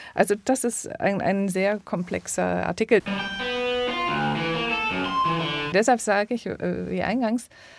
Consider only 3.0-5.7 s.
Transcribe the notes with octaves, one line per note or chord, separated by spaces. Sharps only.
G3
G5
B3
F4
D2
E3
A#3
A4
F#2
C6
E3
D3